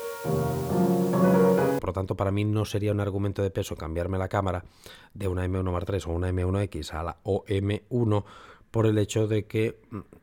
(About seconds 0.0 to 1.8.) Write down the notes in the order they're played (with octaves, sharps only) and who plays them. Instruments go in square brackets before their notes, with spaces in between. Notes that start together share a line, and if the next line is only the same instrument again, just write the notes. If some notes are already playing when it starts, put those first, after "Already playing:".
Already playing: [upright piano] A#4 C#5
F1 D#2 D#3
G#1 F#2 C#3 F3
G#1 F#2 C#3 F3 C#5
B4
A#4 C#5
C#3 G#4 B4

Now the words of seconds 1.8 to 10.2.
Por lo tanto, para mí no sería un argumento de peso cambiarme la cámara de una M1 Mark III o una M1X a la OM1 por el hecho de que mm,